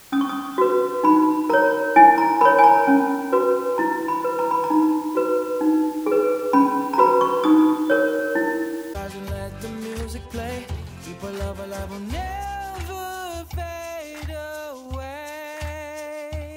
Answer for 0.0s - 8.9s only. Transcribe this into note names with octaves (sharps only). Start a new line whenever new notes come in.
C#4 D#6
C#6
D#6
F#4 B4
D#4 B5
A#4 C#5 A#5
E4 G#5
A#5
A#4 C#5 B5
G#5
A#5
C#4
F#4 B4
E4 A#5
B5
B4
A#5
B5
A#5
D#4
F#4 B4
D#4
G#4
B4
C#4 B5
A#5
F#4 B4 B5
C#6
D#4 D#6
A#4 C#5
E4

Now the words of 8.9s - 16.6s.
eyes and let the music play, keep our love alive, I'll never fade away.